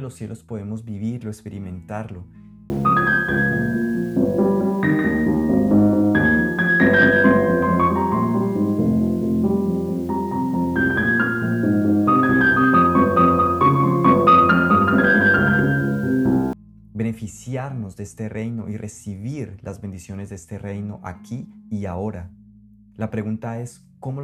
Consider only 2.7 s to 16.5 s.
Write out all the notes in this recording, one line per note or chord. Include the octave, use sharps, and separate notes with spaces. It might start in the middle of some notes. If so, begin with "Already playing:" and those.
Already playing: C#2
F3 D#6
G#6
F3 G6
C#2 G#6
A#1
A#2
F3
G1
G3
G3
D#3 A#6
D#2 A#6
D#2
G#1
G#2
G#2
D#2 G#6
F3
F3 G#6
G1 A#6
G6
G1 G#6
G1 C6
F2
C6
F2
C#6
G3
A#5
A#1 C6
G3
G#2
F1
F3
F1
G3
F2
F2
G3 A#5
C3 A#5
F2 A#5
C2 G6
G6
A#2 G#6
A#2 F6
A#1
G#2
G#2
C3 D#6
G#6
C2
G6
C3
D#6
F2 D#6
G1 C#6
F2 D#6
F3 D#6
C#3 C#6
C#6
F3 C6
G1 C#6
F2 D#6
F2 F6
G2 D#6
F6
G1
G#6
G6
G2
G6
C#2 F6
G6
C#3
C#2
C3
C2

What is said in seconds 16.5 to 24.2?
beneficiarnos de este reino y recibir las bendiciones de este reino aquí y ahora. La pregunta es, ¿cómo